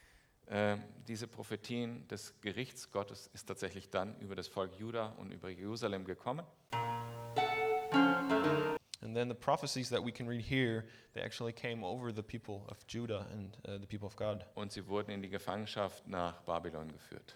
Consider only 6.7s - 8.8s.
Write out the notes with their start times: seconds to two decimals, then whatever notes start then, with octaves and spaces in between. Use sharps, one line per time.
6.72 A#2
7.36 A4 F#5
7.92 F3 C#4 C5
8.29 F#2 A3
8.44 D3 D#4 A#4